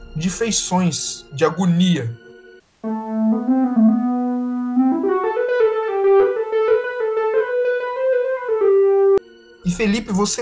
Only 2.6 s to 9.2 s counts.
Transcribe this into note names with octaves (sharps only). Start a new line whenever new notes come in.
A3
B3
C4
B3
A3
B3
C4
E4
G4
F#4
A4
B4
B4
A4
A4
A4
G4
G4
B4
A4
A4
B4
B4
A4
A4
C5
B4
B4
B4
C5
B4
C5
B4
A4
G4